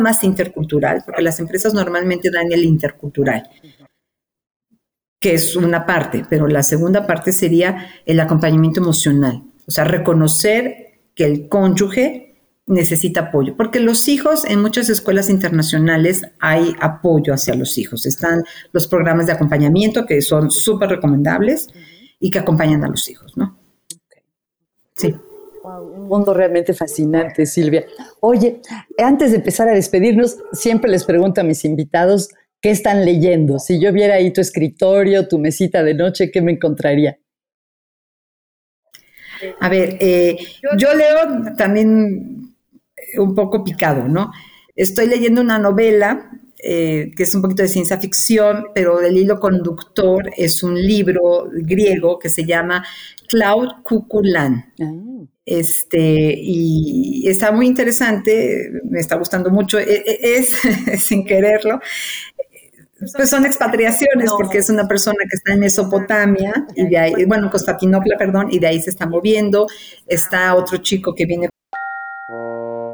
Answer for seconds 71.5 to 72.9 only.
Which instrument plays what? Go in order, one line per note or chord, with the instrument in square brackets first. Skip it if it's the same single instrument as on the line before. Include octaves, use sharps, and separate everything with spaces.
[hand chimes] G5 F6 A#6
[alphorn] A#2